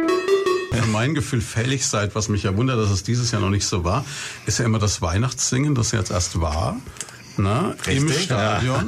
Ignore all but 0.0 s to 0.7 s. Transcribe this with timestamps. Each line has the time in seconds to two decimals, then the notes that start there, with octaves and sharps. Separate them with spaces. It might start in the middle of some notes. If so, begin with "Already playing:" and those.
Already playing: E4
0.08 F#4
0.28 G4
0.46 F#4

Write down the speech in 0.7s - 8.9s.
für mein Gefühl fällig seid, was mich ja wundert, dass es dieses Jahr noch nicht so war, ist ja immer das Weihnachtssingen, das jetzt erst war. Na, Im Stadion.